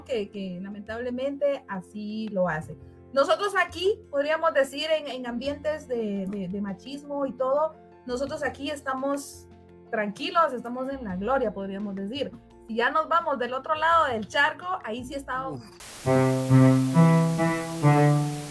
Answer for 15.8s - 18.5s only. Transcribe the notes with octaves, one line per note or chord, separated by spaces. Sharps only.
C3
C3
E3
E3
D3